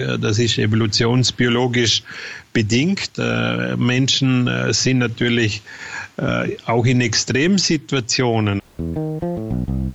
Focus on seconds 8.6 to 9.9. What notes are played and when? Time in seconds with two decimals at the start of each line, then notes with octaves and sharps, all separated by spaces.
8.79 E2
8.96 D#3
9.22 F3
9.37 A2
9.51 B1
9.68 C2